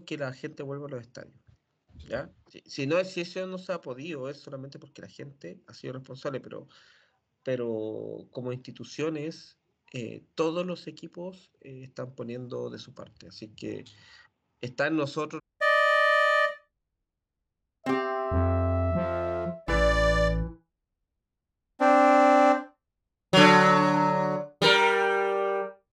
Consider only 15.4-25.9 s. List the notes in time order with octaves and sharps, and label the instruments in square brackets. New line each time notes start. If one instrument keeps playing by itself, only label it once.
[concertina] D5 D#5
[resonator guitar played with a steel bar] C4 G4 [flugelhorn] E5
[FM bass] F2
[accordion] F2 [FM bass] F3
[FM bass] A1 [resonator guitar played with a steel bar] E3 B4 [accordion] D5
[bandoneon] C4 D4
[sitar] D3 F#3
G3 A#4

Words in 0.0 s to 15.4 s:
que la gente vuelva a los estadios. ¿Ya? Si, si no si eso no se ha podido, es solamente porque la gente ha sido responsable, pero, pero como instituciones eh, todos los equipos eh, están poniendo de su parte. Así que está en nosotros